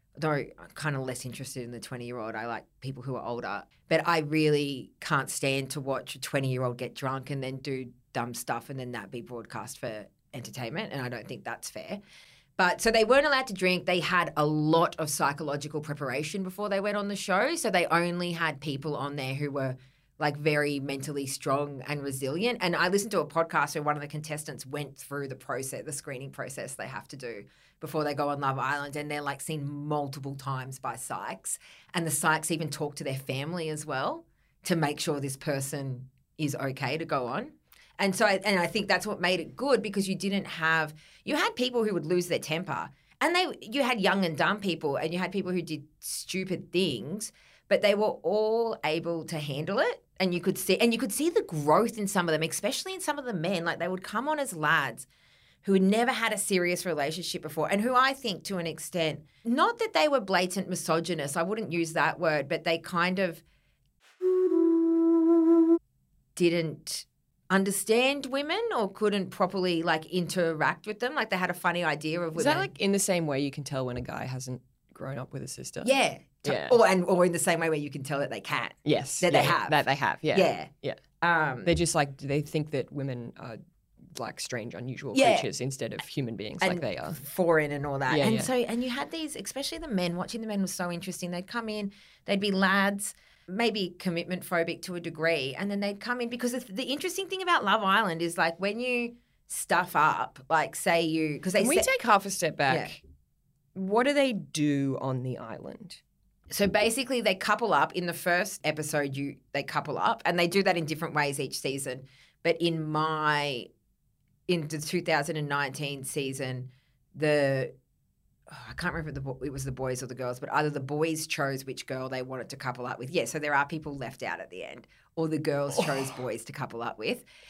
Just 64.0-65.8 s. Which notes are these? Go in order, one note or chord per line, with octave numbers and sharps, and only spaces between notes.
F#4
E4